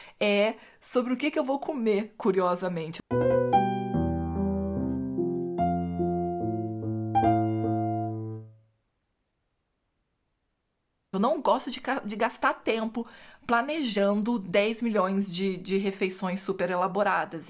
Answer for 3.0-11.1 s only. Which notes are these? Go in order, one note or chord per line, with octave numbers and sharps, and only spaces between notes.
B2 B4
C5
B4
G3 G5
E2
G3
C3
F3
F2 F5
F3
A2
A2
G5
A2 F5
A2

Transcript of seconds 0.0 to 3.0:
é sobre o que, que eu vou comer, curiosamente.